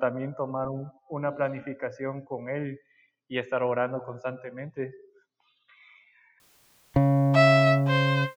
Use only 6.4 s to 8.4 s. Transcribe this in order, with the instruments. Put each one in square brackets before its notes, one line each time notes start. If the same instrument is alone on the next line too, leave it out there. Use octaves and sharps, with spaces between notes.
[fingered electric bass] C#3
[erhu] E5
C5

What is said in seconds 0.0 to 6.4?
también tomar una planificación con Él y estar orando constantemente.